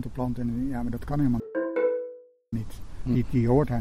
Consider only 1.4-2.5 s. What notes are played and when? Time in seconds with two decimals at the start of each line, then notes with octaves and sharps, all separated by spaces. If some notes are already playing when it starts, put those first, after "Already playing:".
Already playing: A4
1.55 E4 C5
1.76 A4 B4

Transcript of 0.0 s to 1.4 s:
te planten. En ja, maar dat kan helemaal